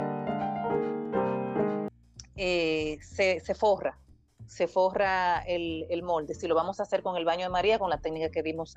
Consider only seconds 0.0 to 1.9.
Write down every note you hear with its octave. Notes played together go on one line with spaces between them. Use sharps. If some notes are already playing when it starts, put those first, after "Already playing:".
Already playing: D3 G3 A#3 D#5
D3 G#3 F5
G5
F5
A#4
D#3 A#3 G#4
C3 G3 A#3 C5
D#3 G#3 G#4